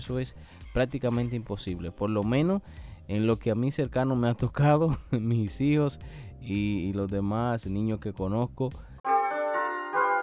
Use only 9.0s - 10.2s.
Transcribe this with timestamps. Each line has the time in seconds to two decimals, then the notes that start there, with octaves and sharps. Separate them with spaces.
9.04 C4 G4 A4
9.30 D4
9.54 F4 A#5
9.93 G4 B4 C5 F5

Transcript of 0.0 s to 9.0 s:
Eso es prácticamente imposible. Por lo menos en lo que a mí cercano me ha tocado, mis hijos y, los demás niños que conozco,